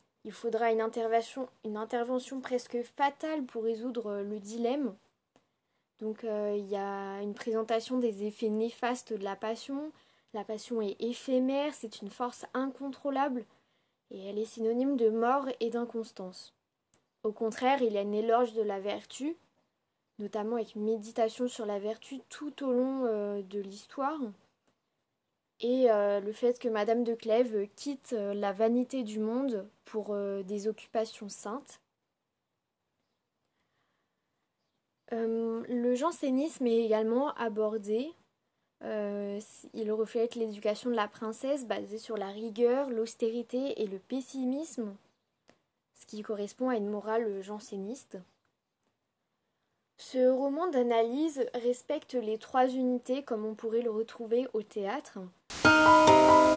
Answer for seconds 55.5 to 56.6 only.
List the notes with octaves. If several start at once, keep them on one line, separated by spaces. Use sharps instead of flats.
D#4 F6
B5
C3 A#5
B5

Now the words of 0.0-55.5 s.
Il faudra une intervention, presque fatale pour résoudre le dilemme. Donc euh, il y a une présentation des effets néfastes de la passion. La passion est éphémère, c'est une force incontrôlable et elle est synonyme de mort et d'inconstance. Au contraire, il y a une éloge de la vertu, notamment avec une méditation sur la vertu tout au long euh, de l'histoire. Et euh, le fait que Madame de Clèves quitte euh, la vanité du monde pour des occupations saintes. le jansénisme est également abordé. il reflète l'éducation de la princesse basée sur la rigueur, l'austérité et le pessimisme ce qui correspond à une morale janséniste. Ce roman d'analyse respecte les trois unités comme on pourrait le retrouver au théâtre,